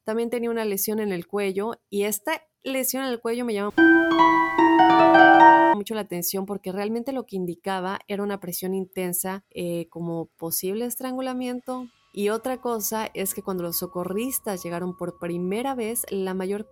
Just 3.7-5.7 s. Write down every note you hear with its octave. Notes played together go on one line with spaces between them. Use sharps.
E4 G5
C#6
B5
E4 A#5
F#5
D5
E5
F#5 G5
G5
A#5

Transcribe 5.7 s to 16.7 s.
mucho la atención porque realmente lo que indicaba era una presión intensa eh, como posible estrangulamiento, y otra cosa es que cuando los socorristas llegaron por primera vez, la mayor